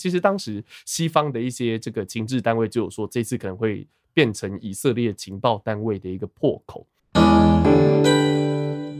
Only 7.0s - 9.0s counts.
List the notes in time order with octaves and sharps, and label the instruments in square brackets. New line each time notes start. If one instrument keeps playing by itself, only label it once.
[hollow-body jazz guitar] E2 E3 [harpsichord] G#3 C#4 D4
[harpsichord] A2 [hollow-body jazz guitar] D3 D4 G4
[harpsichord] B4 G5 B5